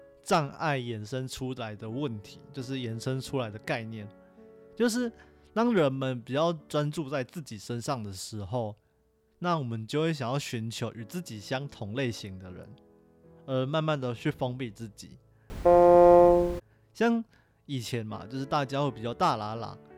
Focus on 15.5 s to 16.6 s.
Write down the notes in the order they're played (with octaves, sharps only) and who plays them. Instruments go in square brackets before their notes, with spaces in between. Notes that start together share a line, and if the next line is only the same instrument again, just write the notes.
[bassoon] F3